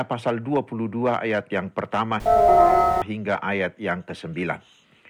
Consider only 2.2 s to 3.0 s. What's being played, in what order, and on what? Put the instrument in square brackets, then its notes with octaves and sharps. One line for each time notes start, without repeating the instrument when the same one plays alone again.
[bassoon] A3 [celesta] F5
[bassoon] G#3
[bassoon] F#3 [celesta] F#5
[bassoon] F3
F#3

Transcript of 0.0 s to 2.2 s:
pasal 22 ayat yang pertama